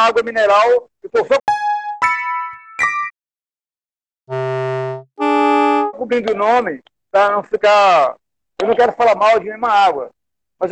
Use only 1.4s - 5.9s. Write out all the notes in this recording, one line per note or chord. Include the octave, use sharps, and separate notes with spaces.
G#5
B5 E6 A6 C#7
D6 A#6 B6 D7
C3
D4 G#4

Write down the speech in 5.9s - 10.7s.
cobrindo o nome para não ficar. Eu não quero falar mal de nenhuma água, mas